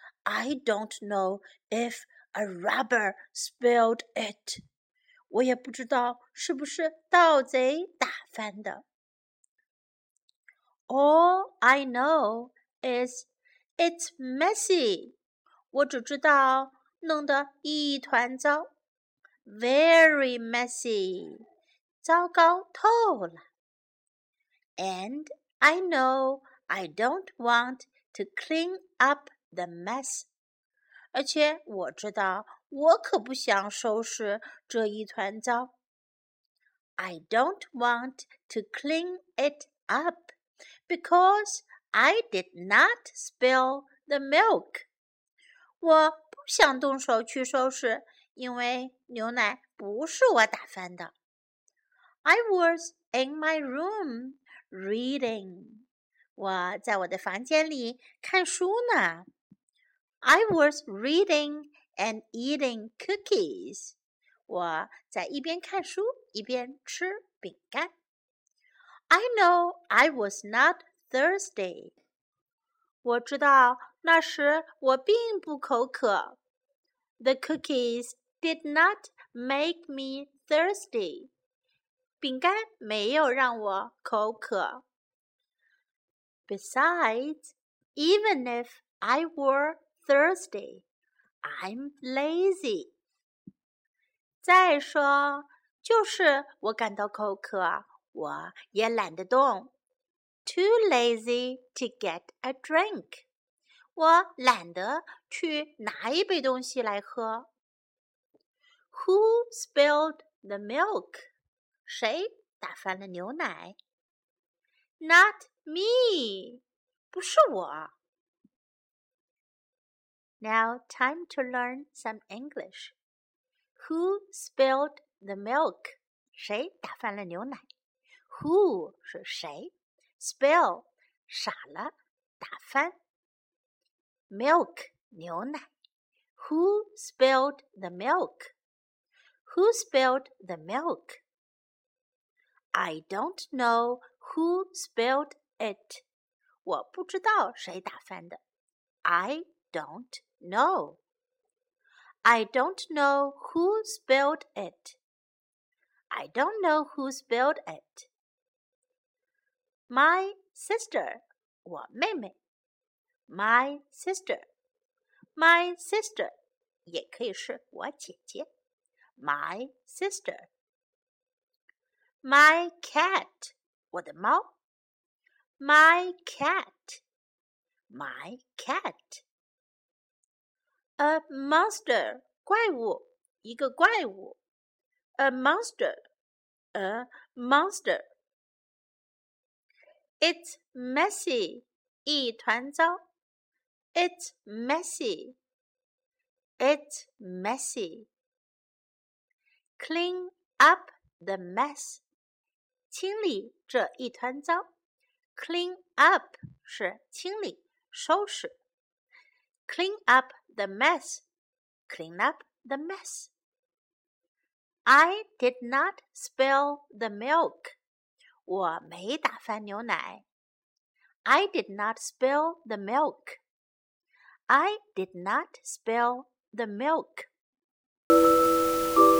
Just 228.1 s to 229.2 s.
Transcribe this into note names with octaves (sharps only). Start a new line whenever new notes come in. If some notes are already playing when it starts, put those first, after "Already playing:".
Already playing: E4 B4 D5 E6
E6
E4 G4 B4 D5 D6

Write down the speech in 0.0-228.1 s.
I don't know if a robber spilled it. 我也不知道是不是盗贼打翻的。All I know is it's messy. 我只知道弄得一团糟，very messy，糟糕透了。And I know I don't want to clean up the mess. 而且我知道，我可不想收拾这一团糟。I don't want to clean it up because I did not spill the milk. 我不想动手去收拾，因为牛奶不是我打翻的。I was in my room reading. 我在我的房间里看书呢。I was reading and eating cookies. 我在一边看书一边吃饼干。I know I was not thirsty. 我知道那时我并不口渴。The cookies did not make me thirsty. 饼干没有让我口渴。Besides, even if I were thirsty, I'm lazy. 再说，就是我感到口渴，我也懒得动。Too lazy to get a drink. 我懒得去拿一杯东西来喝。Who spilled the milk? 谁打翻了牛奶？Not me，不是我。Now time to learn some English. Who spilled the milk? 谁打翻了牛奶？Who 是谁？Spill 傻了，打翻。Milk 牛奶。Who spilled the milk? Who spilled the milk? I don't know who spilled it. 我不知道谁打翻的。I don't know. I don't know who spilled it. I don't know who spilled it. My sister, 我妹妹。My sister, my sister，也可以是我姐姐。My sister. My cat，我的猫。My cat, my cat. A monster，怪物，一个怪物。A monster, a monster. It's messy，一团糟。It's messy. It's messy. Clean up the mess. 清理这一团糟，clean up 是清理、收拾。Clean up the mess, clean up the mess. I did not spill the milk. 我没打翻牛奶。I did not spill the milk. I did not spill the milk.